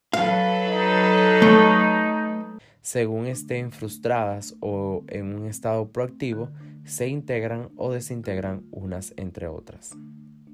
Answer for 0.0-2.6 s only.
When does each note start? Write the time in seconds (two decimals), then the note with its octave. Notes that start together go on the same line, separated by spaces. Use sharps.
0.13 F#3 A4 B4 F5
0.68 D#4
1.42 A3